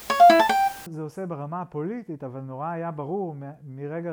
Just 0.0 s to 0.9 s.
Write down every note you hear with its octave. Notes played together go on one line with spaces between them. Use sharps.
C#5
F5
E4
A5
G5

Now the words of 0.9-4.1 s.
זה עושה ברמה הפוליטית, אבל נורא היה ברור. מרגע